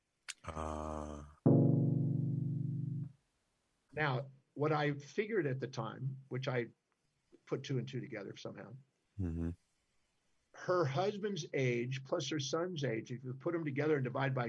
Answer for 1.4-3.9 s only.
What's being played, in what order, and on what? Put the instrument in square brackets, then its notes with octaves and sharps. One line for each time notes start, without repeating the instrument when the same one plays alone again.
[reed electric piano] A#2 C#3 E3